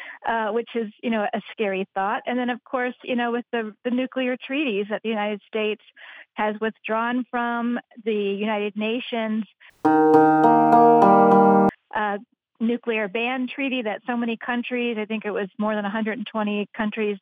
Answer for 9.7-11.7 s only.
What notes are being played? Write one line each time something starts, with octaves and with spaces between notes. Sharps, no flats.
D#3
D#3
A#3
A#3
G3
G3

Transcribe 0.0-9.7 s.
uh, which is, you know, a scary thought. And then, of course, you know, with the, the nuclear treaties that the United States has withdrawn from the United Nations,